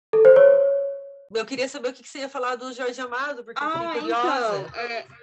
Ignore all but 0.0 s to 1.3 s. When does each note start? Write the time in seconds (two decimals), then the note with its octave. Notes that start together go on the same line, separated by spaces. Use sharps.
0.13 A4
0.25 C5
0.36 C#5